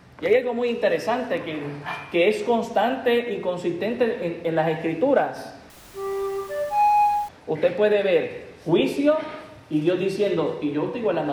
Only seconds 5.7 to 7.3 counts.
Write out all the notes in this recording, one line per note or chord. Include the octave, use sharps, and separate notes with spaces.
G4
D5
G#5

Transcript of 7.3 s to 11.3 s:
Usted puede ver juicio y Dios diciendo, y yo estoy guardando